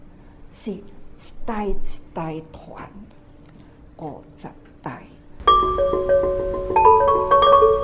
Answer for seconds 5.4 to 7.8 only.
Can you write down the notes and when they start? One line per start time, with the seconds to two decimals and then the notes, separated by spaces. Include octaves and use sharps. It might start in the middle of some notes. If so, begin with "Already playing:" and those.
5.47 F#4 D6
5.63 F#4
5.78 C#5
5.93 F#4
6.09 C#5
6.23 F#4
6.39 F#4
6.54 F#4
6.70 F#4
6.76 A5
6.85 A4 B5
7.00 C#5
7.08 C#6
7.15 F#4
7.31 C#5 C#6
7.42 C#5 D6
7.52 C#6
7.62 A4